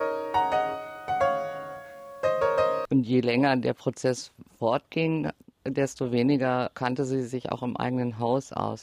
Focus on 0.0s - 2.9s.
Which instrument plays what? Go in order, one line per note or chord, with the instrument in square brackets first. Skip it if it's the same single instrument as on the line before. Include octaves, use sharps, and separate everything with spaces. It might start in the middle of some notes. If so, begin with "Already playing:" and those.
Already playing: [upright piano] D#4 A#4 C#5 D#5
F#5 A#5
D#5 F#5
F#5
C#5 F5
C5 D#5
A#4 C#5
C5 D#5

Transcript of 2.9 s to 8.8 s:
Und je länger der Prozess fortging, desto weniger kannte sie sich auch im eigenen Haus aus.